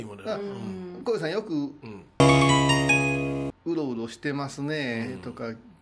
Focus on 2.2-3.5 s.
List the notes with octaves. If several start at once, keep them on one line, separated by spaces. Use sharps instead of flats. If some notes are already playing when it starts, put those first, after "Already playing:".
Already playing: C#2 C#3 G#3 C#4 E4
C#6
C#6
B5
A#5
G#5